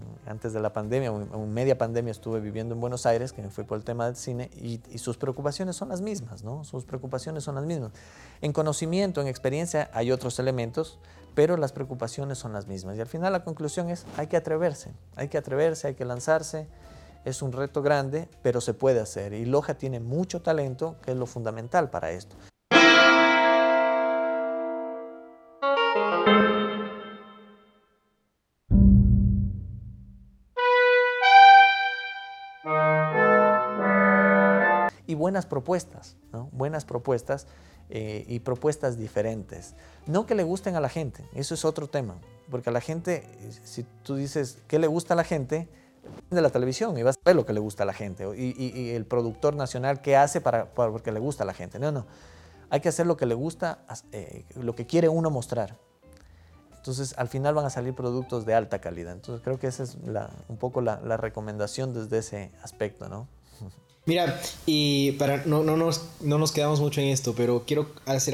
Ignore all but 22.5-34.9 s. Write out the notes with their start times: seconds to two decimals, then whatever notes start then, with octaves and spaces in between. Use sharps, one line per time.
22.71 A#3 C4 E4
25.62 C#4
25.76 A#4
25.95 G#3
26.11 F3
26.26 G#3 A4 C5
28.71 F#1 B1 A#2 G3
30.57 B4
31.22 G5
32.66 D#3 D#4
33.12 B2 G#3 A4
33.76 E2 G3 A3 B3
34.59 F3 A#3 D5 F5 A5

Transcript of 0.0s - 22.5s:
antes de la pandemia, en media pandemia, estuve viviendo en Buenos Aires, que fue por el tema del cine, y, sus preocupaciones son las mismas, ¿no? Sus preocupaciones son las mismas. En conocimiento, en experiencia, hay otros elementos, pero las preocupaciones son las mismas. Y al final la conclusión es, hay que atreverse, hay que atreverse, hay que lanzarse. Es un reto grande, pero se puede hacer. Y Loja tiene mucho talento, que es lo fundamental para esto.